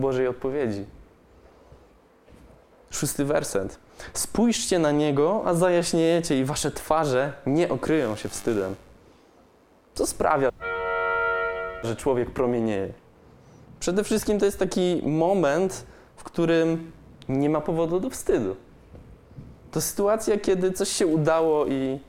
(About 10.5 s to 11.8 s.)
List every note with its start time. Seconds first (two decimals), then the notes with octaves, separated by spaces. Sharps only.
10.61 F#3 A#4 E5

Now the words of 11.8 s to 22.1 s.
że człowiek promienieje? Przede wszystkim to jest taki moment, w którym nie ma powodu do wstydu. To sytuacja, kiedy coś się udało i